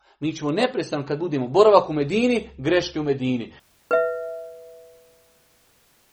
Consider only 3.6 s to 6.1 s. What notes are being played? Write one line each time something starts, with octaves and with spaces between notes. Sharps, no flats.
B4 E5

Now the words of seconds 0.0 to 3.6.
mi ćemo neprestano kad budemo boravak u Medini, greške u Medini.